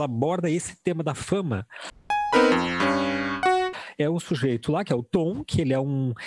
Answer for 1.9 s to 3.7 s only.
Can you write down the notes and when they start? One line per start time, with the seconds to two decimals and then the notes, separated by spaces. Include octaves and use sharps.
2.10 G#5
2.33 B3 C4 D#4 A#4 B4 B5
2.52 F2
2.80 G2 C#4
3.43 F#4 F#5